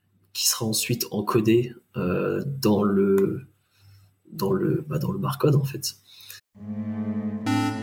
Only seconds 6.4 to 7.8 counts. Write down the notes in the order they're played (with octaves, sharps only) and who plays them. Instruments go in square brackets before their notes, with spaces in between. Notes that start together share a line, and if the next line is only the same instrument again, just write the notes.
[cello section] G#2 A3
[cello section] A2 [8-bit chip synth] C4 D4